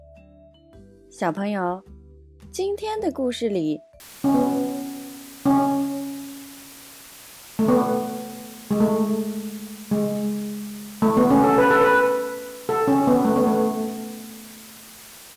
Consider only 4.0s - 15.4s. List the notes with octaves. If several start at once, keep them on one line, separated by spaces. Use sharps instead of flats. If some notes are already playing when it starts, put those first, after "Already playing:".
C#4
B3
C#4
A3
B3
G#3
A3
G#3
A3
B3
C#4
A4
B4
A4
B4
A4
C#4
B3
A3
B3
A3